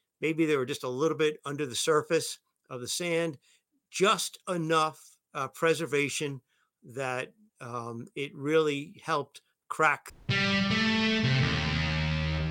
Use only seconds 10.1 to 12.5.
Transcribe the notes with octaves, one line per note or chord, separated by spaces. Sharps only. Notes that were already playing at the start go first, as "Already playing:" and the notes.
G3
A3
C3
D#2